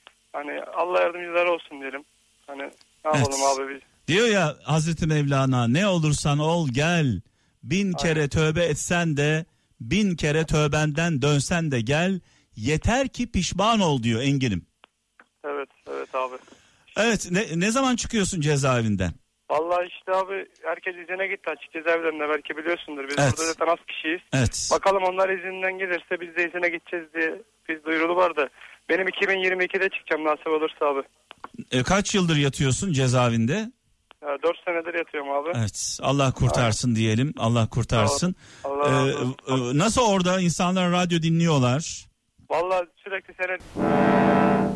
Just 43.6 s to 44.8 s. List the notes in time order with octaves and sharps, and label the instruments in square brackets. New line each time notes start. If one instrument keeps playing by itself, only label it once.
[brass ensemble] F#1 E2 G2 B2 D3 G3